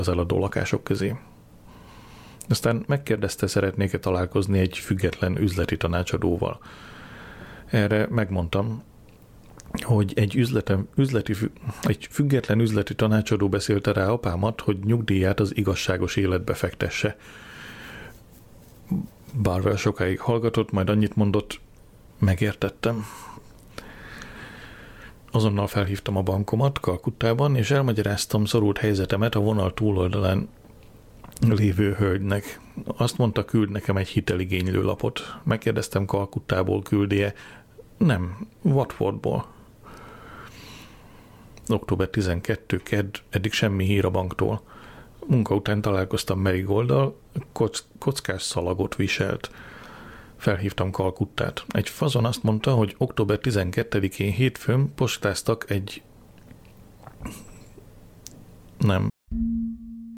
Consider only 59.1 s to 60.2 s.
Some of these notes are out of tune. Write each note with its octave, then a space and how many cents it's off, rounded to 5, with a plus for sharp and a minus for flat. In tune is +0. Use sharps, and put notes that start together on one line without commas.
A#3 -30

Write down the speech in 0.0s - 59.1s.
az eladó lakások közé. Aztán megkérdezte, szeretnék-e találkozni egy független üzleti tanácsadóval. Erre megmondtam, hogy egy, üzletem, üzleti, egy független üzleti tanácsadó beszélte rá apámat, hogy nyugdíját az igazságos életbe fektesse. Barwell sokáig hallgatott, majd annyit mondott, megértettem. Azonnal felhívtam a bankomat Kalkuttában, és elmagyaráztam szorult helyzetemet a vonal túloldalán lévő hölgynek. Azt mondta, küld nekem egy hiteligénylő lapot. Megkérdeztem Kalkuttából küldie. Nem, Watfordból. Október 12. Ked, eddig semmi hír a banktól. Munka után találkoztam Merigolddal, kock, kockás szalagot viselt. Felhívtam Kalkuttát. Egy fazon azt mondta, hogy október 12-én hétfőn postáztak egy nem,